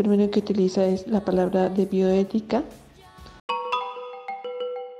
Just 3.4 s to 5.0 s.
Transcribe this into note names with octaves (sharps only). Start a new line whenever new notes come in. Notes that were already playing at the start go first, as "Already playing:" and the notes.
B4 A#5 C#6
B4
B5 D#6
G5
B4
G5
G5
B4
B4
G5